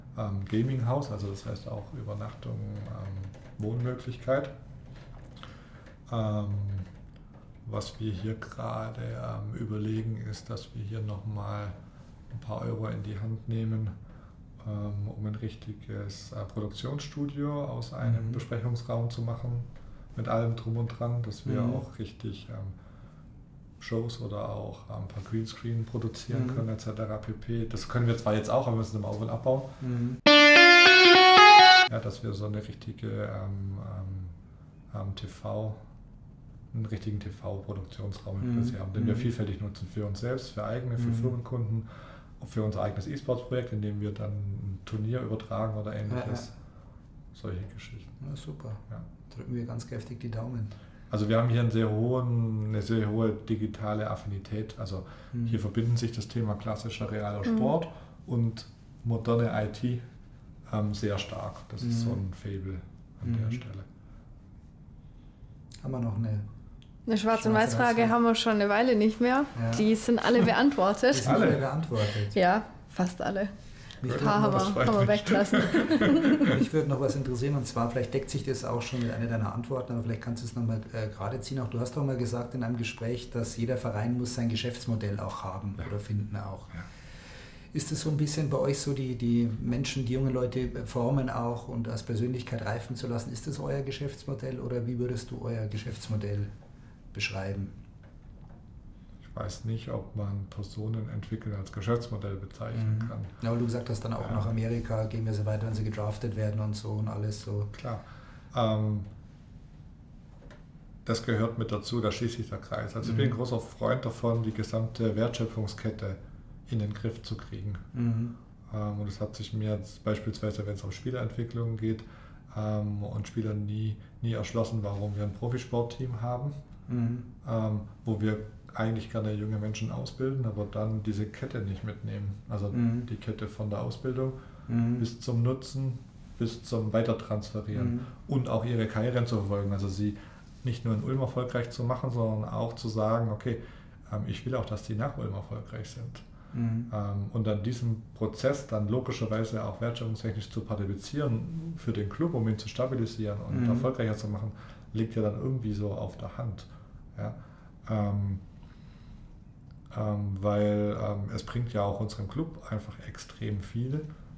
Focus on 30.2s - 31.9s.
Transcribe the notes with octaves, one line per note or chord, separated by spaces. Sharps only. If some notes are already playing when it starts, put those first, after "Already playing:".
D4
F4
F#4
F4
F#4
G#4
F#4